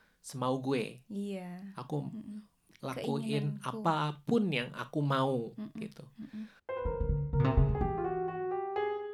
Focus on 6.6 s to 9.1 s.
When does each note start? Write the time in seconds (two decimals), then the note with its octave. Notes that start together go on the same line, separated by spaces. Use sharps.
6.69 C5
6.77 B4
6.85 D#3 A#4
7.00 D#3
7.09 D3
7.33 C#3 A#4
7.39 B2
7.44 C3
7.57 C3 G#4
7.69 C3
7.75 G#4
7.81 E3 G4
7.98 F4
8.04 F#4
8.28 F#4
8.51 G4
8.76 G#4